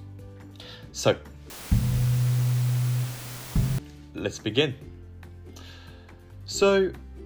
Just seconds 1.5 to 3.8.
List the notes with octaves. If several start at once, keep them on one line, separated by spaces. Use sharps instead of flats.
B2
C3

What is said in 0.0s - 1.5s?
So,